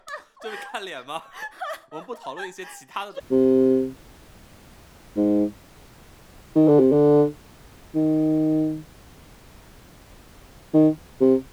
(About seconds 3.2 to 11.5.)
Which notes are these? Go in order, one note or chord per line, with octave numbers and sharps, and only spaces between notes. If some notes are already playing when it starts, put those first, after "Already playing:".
C3
G#2
D#3
D3
C3
D3
D#3
D#3
C3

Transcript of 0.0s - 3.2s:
就是看脸吗？我们不讨论一些其他的东西。